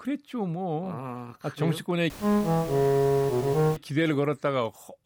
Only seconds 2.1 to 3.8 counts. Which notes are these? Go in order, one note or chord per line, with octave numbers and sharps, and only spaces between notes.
G#3
E3
C#3
B2
C#3
D#3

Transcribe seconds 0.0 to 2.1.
그랬죠 뭐 아, 아, 정치권에